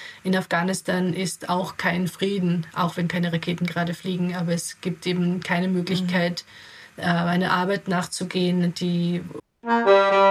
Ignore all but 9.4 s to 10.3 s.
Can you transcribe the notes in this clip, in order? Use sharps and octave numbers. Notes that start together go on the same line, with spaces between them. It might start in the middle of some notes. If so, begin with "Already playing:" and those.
A#3
G3
G3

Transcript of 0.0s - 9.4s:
In Afghanistan ist auch kein Frieden, auch wenn keine Raketen gerade fliegen, aber es gibt eben keine Möglichkeit, mhm eine Arbeit nachzugehen, die,